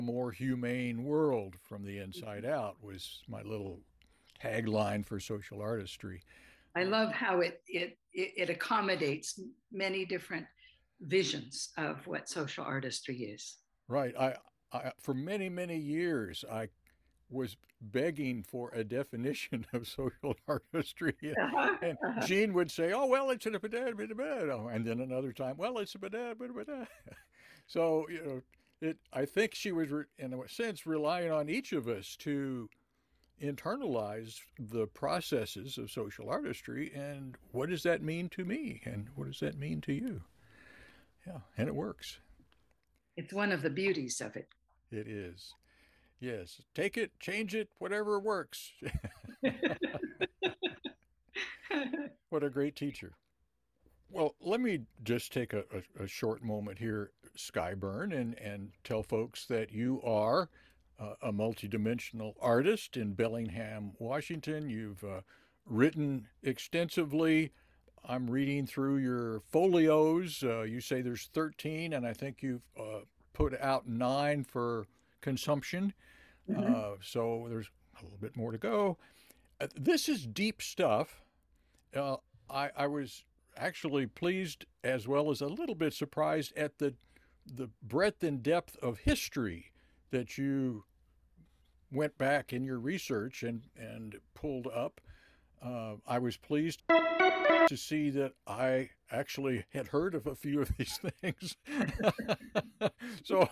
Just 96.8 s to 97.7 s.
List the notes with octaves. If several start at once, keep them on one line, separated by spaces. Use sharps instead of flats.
E4 E5
F#4 F#5
D5
E4 E5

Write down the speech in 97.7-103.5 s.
to see that I actually had heard of a few of these things, so